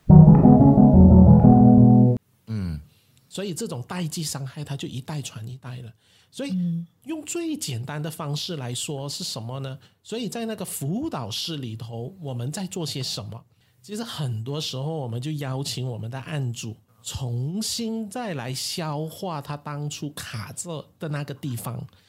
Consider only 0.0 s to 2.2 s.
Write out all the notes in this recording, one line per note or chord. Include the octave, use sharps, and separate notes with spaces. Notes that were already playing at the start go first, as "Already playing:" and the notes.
F#2 D#3 F#3
C#3 E3 G#3
C#4
C#3 G#3 B3
C#3 A3 C#4
C#3 G#3 B3
E2 F#3 A3
B2 F#3 A3
B2 E3 G#3
B2 G#3 B3
B2
B2